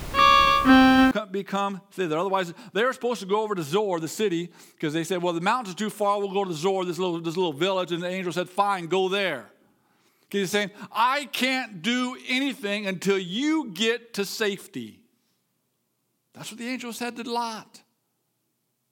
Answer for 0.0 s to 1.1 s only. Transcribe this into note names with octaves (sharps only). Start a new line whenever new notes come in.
C#5 D6
C4 G5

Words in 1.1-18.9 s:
become thither. Otherwise, they were supposed to go over to Zoar, the city, because they said, Well, the mountains too far, we'll go to Zoar, this little, this little village. And the angel said, Fine, go there. He's saying, I can't do anything until you get to safety. That's what the angel said to Lot.